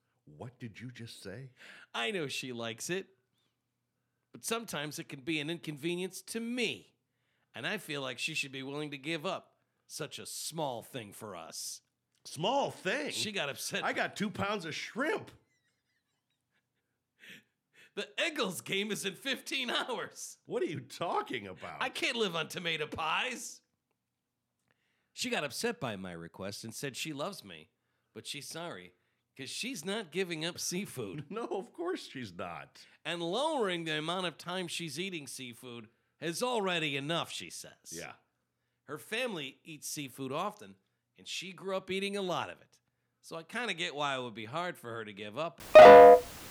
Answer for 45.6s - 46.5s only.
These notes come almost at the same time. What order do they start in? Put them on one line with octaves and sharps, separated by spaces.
D#5 F#5 F5 B4